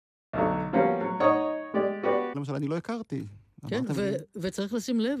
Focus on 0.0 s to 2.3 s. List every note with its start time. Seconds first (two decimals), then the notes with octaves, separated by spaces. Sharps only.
0.33 B1 D3 F#3
0.73 F3 G3 A#3 B3 C#4 F#4
1.01 F#3
1.20 D#4 C#5 D#5 F#5 C#6 D#6
1.74 G#3 G4 D5
2.03 B3 F#4 G4 B4 D5